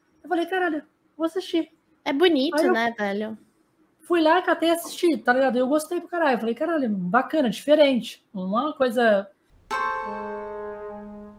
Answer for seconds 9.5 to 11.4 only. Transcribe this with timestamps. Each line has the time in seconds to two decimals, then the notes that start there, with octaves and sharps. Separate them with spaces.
9.71 A4 C5 C#6
10.06 G#3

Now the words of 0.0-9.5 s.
Eu falei, caralho, vou assistir. É bonito, eu- né, velho? fui lá, catei e assisti, tá ligado? Eu gostei pro caralho. Falei, caralho, bacana, diferente. Uma coisa